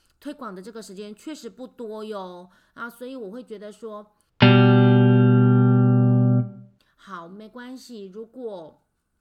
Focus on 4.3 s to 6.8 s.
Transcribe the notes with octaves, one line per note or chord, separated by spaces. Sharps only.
B2 G3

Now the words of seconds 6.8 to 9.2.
好，没关系，如果